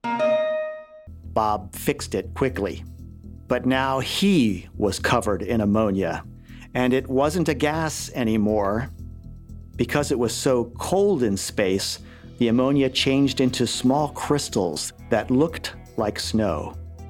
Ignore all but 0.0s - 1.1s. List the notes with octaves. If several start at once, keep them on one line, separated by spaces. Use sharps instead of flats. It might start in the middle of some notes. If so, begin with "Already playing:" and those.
A#3
D#5